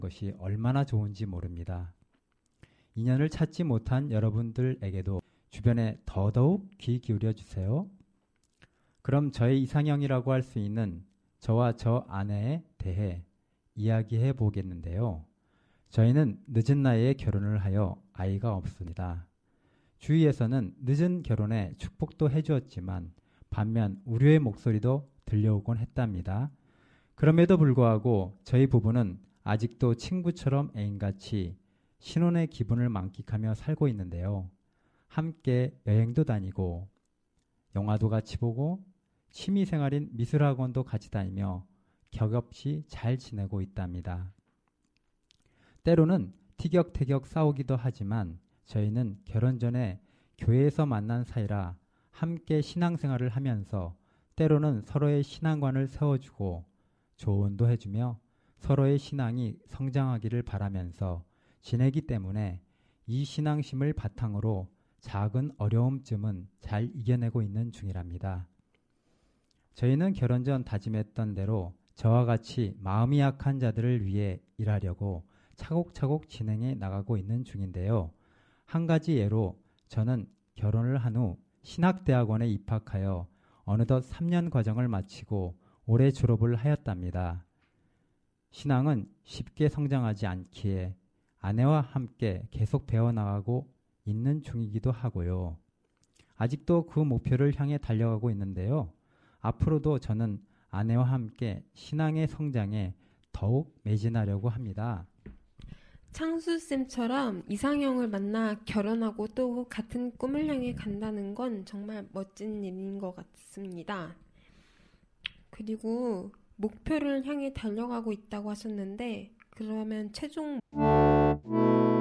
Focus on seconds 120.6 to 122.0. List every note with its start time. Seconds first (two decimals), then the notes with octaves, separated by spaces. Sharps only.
120.75 D2 D3 A3 D4
121.46 B2 A3 E4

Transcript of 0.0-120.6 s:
것이 얼마나 좋은지 모릅니다. 인연을 찾지 못한 여러분들에게도 주변에 더더욱 귀 기울여 주세요. 그럼 저의 이상형이라고 할수 있는 저와 저 아내에 대해 이야기해 보겠는데요. 저희는 늦은 나이에 결혼을 하여 아이가 없습니다. 주위에서는 늦은 결혼에 축복도 해주었지만 반면 우려의 목소리도 들려오곤 했답니다. 그럼에도 불구하고 저희 부부는 아직도 친구처럼 애인같이 신혼의 기분을 만끽하며 살고 있는데요. 함께 여행도 다니고 영화도 같이 보고 취미 생활인 미술학원도 같이 다니며 격없이 잘 지내고 있답니다. 때로는 티격태격 싸우기도 하지만 저희는 결혼 전에 교회에서 만난 사이라 함께 신앙생활을 하면서 때로는 서로의 신앙관을 세워주고 조언도 해주며 서로의 신앙이 성장하기를 바라면서 지내기 때문에 이 신앙심을 바탕으로 작은 어려움쯤은 잘 이겨내고 있는 중이랍니다. 저희는 결혼 전 다짐했던 대로 저와 같이 마음이 약한 자들을 위해 일하려고 차곡차곡 진행해 나가고 있는 중인데요. 한 가지 예로 저는 결혼을 한후 신학대학원에 입학하여 어느덧 3년 과정을 마치고 올해 졸업을 하였답니다. 신앙은 쉽게 성장하지 않기에 아내와 함께 계속 배워나가고 있는 중이기도 하고요. 아직도 그 목표를 향해 달려가고 있는데요. 앞으로도 저는 아내와 함께 신앙의 성장에 더욱 매진하려고 합니다. 창수쌤처럼 이상형을 만나 결혼하고 또 같은 꿈을 향해 간다는 건 정말 멋진 일인 것 같습니다. 그리고 목표를 향해 달려가고 있다고 하셨는데, 그러면 최종